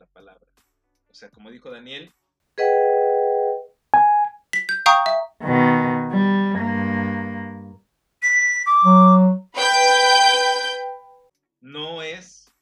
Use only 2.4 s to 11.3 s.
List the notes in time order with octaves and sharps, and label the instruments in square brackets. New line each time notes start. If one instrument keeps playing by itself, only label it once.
[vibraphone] G#4 B4 D#5 F#5 G5
[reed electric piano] G#5
[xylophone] B6
G6
F5 G5 A#5 C#6 D#6 G6
E5
[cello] B2 D#3
G3
G2 A#3
[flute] B6
D6
[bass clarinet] F#3
[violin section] B4 G5 G6